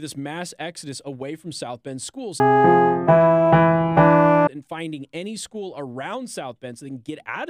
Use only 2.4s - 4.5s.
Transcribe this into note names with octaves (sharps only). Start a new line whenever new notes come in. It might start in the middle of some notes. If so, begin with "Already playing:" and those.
Already playing: C3 G#4
F3
E3 E4
E3
E3 D4